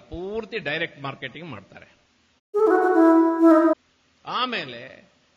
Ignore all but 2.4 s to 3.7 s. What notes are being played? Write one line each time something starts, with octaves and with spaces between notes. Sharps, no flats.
G#4
A4
E4
F#4
F#4
E4
E4
D#4